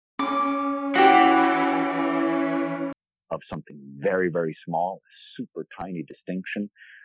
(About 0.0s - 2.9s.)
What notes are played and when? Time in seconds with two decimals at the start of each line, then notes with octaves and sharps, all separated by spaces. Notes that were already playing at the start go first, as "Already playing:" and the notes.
0.19 C#4 D6
0.95 E3 F#4 G4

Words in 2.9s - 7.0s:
of something very, very small, super tiny distinction,